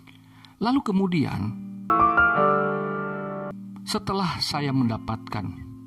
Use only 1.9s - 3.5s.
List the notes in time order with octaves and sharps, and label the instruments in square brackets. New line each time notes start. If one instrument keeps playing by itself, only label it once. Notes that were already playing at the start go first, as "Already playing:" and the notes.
Already playing: [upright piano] E3 A3 F4 [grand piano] C#6 E6
[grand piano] D6
F6
[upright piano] D3 G3 D4